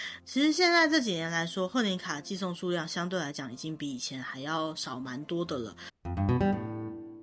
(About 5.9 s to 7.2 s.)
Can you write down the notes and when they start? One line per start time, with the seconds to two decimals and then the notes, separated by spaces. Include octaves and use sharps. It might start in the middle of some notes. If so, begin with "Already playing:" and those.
6.05 F2
6.17 G2
6.29 B2
6.41 G3
6.53 A2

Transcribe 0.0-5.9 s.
其实现在这几年来说，贺年卡寄送数量相对来讲已经比以前还要少蛮多的了。